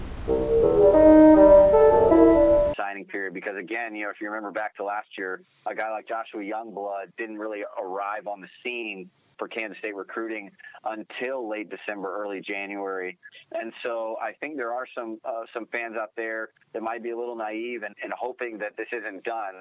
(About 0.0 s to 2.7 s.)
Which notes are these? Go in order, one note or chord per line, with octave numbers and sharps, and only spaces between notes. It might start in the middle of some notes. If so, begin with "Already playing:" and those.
C2
E2
G3
D#4
G3
A4
F#2
E4
D4